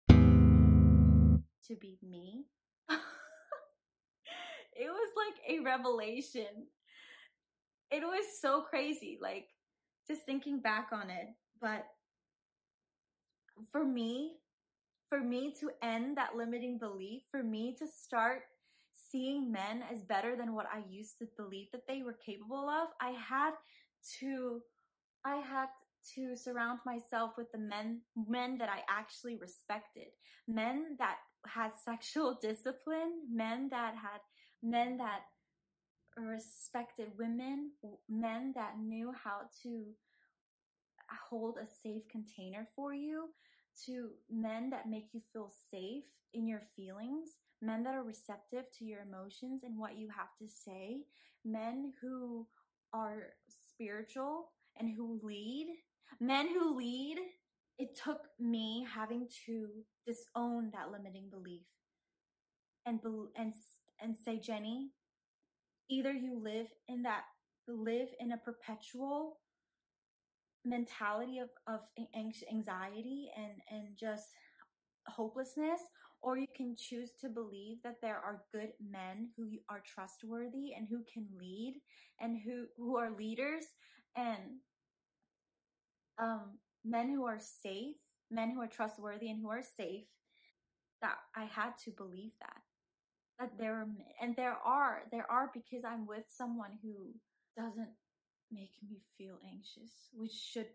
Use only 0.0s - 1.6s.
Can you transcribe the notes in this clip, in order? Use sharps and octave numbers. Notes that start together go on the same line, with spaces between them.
D#2 G#2 C3 B3